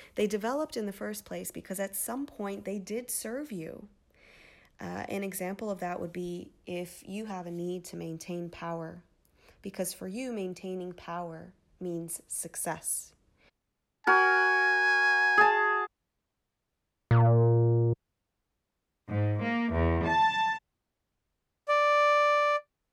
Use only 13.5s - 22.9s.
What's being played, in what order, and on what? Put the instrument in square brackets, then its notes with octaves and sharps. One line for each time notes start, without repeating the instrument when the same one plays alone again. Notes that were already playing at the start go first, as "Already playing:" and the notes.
[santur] F#4 A#4 [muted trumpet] G#5
[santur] G#4 A5
[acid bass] A#2
[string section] G#2
A#3
E2
A5
[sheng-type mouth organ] D5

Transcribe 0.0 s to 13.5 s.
They developed in the first place because at some point they did serve you. Uh, an example of that would be if you have a need to maintain power, because for you, maintaining power means success.